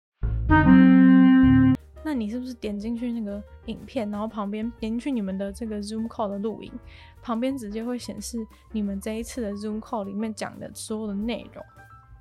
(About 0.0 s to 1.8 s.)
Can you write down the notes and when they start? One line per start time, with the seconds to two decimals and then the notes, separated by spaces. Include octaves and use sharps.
0.23 A1
0.49 E1 F2 D3 D#4
0.65 F#3 C4
1.43 D2 A2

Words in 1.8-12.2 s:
那你是不是点进去那个影片，然后旁边点进去你们的这个 Zoom call 的录影，旁边直接会显示 你们这一次的 Zoom call 里面讲的所有的内容？